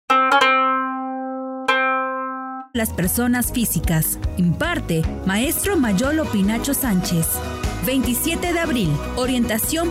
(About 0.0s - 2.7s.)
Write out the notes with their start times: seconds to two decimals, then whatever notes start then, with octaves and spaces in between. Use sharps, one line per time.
0.10 C4
0.32 C#4
0.41 C4
1.68 C4